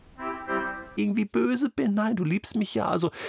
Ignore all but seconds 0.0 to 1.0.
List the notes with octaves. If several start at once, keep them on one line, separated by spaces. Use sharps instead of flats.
C4 E4 G4
G3 C4 E4 G4 C5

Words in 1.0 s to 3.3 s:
irgendwie böse bin. Nein, du liebst mich ja. Also,